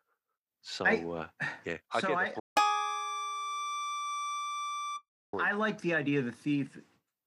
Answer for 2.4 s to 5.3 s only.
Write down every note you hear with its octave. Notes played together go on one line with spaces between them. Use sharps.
G#4 D6